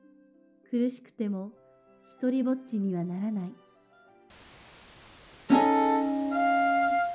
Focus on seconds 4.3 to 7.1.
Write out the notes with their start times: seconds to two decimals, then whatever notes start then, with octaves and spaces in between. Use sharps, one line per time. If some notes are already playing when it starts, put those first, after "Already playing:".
5.50 C#4 D#4 G#4 A4
6.32 F5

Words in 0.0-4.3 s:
苦しくても一人ぼっちにはならない。